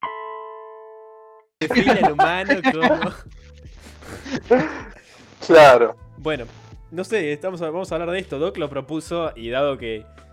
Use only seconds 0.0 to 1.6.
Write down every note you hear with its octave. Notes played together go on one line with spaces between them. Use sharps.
A4 E5 B5 C6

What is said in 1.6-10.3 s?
define al humano como... Claro. Bueno, no sé, estamos, vamos a hablar de esto. Doc lo propuso y dado que...